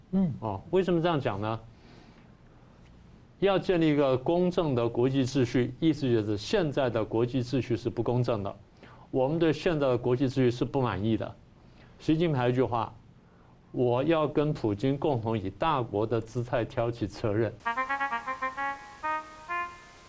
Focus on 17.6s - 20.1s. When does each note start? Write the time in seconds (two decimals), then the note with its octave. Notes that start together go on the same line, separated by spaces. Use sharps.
17.66 A#3
17.77 C4
17.89 C#4
18.00 C#4
18.11 A#3
18.27 C4
18.42 C4
18.57 C#4
19.03 D#4
19.49 F4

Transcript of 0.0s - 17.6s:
嗯，哦，为什么这样讲呢？要建立一个公正的国际秩序，意思就是现在的国际秩序是不公正的。我们对现在的国际秩序是不满意的。习近平还有一句话：“我要跟普京共同以大国的姿态挑起责任。”